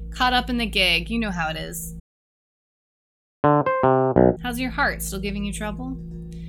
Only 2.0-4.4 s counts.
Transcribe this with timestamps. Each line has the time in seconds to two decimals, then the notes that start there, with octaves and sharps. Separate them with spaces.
3.44 D3
3.66 C5
3.83 C3
4.16 B1